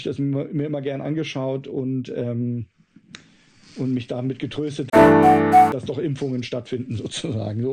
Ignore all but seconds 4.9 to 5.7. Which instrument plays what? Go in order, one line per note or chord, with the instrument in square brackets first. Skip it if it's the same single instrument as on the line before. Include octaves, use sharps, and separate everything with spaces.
[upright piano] G2 E3 A3 D4 [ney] E5
[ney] F#5
F#5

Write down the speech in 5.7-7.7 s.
dass doch Impfungen stattfinden sozusagen. So